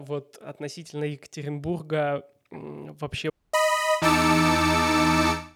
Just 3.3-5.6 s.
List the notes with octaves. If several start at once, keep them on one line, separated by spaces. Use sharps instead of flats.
D#5 B5
E2 D#4 A5 D6 E6 C#7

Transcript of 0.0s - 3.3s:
вот относительно Екатеринбурга вообще